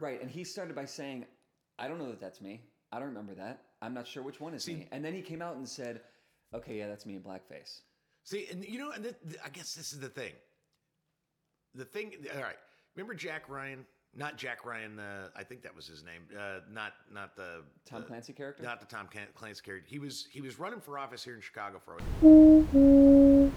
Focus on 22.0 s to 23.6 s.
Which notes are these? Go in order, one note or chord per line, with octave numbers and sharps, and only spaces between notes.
D#4
C#4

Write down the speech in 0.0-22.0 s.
Right, and he started by saying, "I don't know that that's me. I don't remember that. I'm not sure which one is me." And then he came out and said, "Okay, yeah, that's me in blackface." See, and you know, and th- th- I guess this is the thing. The thing, all right. Remember Jack Ryan? Not Jack Ryan. Uh, I think that was his name. Uh, not not the Tom the- Clancy character? Not the Tom Clancy character. He was he was running for office here in Chicago for a while.